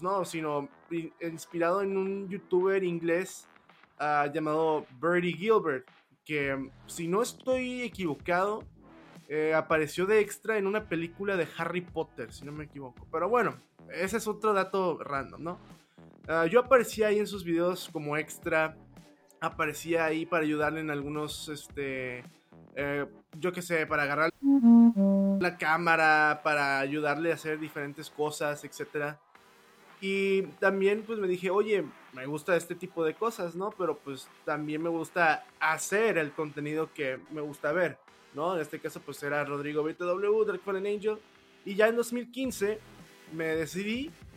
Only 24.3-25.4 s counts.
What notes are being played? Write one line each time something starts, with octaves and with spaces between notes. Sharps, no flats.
C#4
A#3
G3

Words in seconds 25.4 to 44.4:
la cámara, para ayudarle a hacer diferentes cosas, etc. Y también pues me dije, oye, me gusta este tipo de cosas, ¿no? Pero pues también me gusta hacer el contenido que me gusta ver, ¿no? En este caso pues era Rodrigo BTW, Dark Fallen Angel. Y ya en 2015 me decidí,